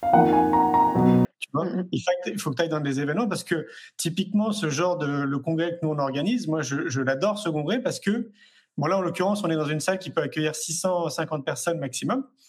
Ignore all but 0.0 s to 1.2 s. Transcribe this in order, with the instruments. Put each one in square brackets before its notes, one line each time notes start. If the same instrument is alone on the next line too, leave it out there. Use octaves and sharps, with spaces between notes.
[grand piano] F5
F2 D#3 A#3 F#5
G#5
A#5
A#5
B2 F#3 B3